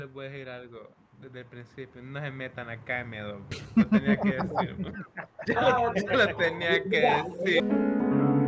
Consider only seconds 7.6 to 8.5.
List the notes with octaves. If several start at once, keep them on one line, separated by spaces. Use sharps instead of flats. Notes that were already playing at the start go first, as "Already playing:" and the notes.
Already playing: G#3 B3
A3 C#4
G#3 B3
C#3
D3